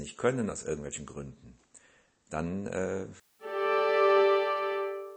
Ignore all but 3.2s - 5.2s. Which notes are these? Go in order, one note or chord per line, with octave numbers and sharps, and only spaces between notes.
G4 A4 D5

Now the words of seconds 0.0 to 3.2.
nicht können, aus irgendwelchen Gründen, dann, äh,